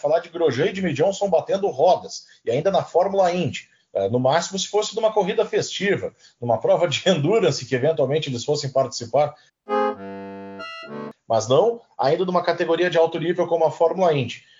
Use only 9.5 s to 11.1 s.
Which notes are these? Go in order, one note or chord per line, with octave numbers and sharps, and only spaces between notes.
A3 C4 G#4
G2
E5 F6
B2 D3 A3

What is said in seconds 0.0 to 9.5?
falar de Grosjean e Jimmy Johnson batendo rodas? E ainda na Fórmula Indy. É, no máximo, se fosse numa corrida festiva, numa prova de endurance que eventualmente eles fossem participar,